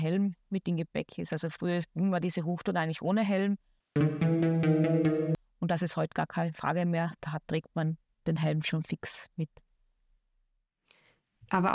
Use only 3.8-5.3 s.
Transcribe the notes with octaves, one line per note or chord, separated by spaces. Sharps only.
D3
D#3
E3
E3
D#3
E3
D#3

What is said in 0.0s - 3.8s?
Helm mit dem Gepäck ist. Also früher war diese Hochtour eigentlich ohne Helm